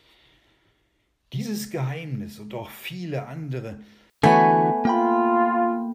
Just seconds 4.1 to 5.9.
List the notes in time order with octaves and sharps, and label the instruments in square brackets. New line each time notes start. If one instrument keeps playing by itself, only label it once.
[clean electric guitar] D3 E3 F#4 [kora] A3 B3 C#5 [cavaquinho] G#5
[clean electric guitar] A#3 G5 B5 [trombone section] F4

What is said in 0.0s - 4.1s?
Dieses Geheimnis und auch viele andere